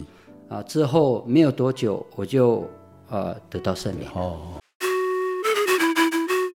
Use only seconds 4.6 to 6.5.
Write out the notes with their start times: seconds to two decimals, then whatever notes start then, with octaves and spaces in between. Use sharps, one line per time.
4.82 F#4
5.44 A4
5.55 G#4
5.67 F#4
5.79 E4
5.96 E4
6.12 E4
6.28 F#4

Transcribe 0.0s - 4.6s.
啊，之后没有多久我就呃得到圣灵，哦，